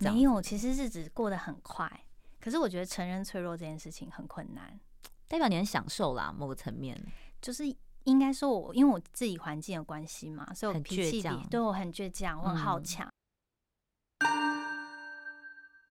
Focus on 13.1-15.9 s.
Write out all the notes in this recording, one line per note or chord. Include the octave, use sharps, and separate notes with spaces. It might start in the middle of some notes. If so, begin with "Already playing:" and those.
D4 A#5 G6